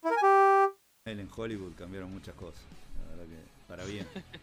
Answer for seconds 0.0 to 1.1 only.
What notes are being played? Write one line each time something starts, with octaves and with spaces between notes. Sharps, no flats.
E4
A#4
G#5
G4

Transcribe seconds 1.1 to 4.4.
él en Hollywood cambiaron muchas cosas. La verdad que para bien.